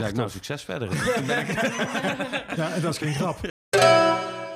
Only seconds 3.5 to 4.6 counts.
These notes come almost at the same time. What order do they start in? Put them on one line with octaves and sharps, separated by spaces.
G3 F#3 E4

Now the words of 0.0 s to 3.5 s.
Die, zei, nou, succes verder. ja, dat is geen grap.